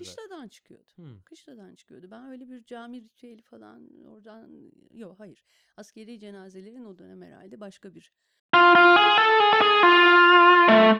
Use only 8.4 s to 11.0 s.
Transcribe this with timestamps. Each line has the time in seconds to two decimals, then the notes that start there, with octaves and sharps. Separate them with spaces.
8.54 F4
8.75 F4
8.96 G#4
9.18 A4
9.40 G#4
9.53 A4
9.61 G#4
9.83 F4
10.68 A3